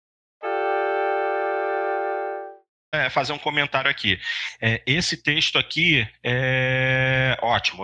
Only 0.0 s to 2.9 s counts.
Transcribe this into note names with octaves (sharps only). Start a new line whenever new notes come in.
F4 G4 A4 D5 G5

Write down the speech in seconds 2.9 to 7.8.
fazer um comentário aqui. É, esse texto aqui é ótimo.